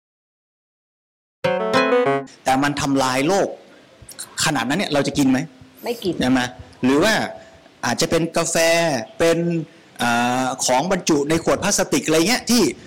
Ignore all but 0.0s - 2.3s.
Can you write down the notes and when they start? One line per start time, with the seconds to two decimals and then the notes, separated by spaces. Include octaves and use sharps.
1.44 F#3 C5
1.59 A3
1.73 C4 B4 G#5
1.91 B3
2.05 C#3